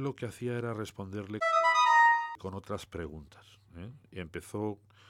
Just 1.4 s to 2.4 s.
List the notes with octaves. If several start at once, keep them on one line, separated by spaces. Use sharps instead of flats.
E5
D#6
B5
D#6
A#5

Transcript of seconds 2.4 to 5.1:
con otras preguntas. ¿eh? Y empezó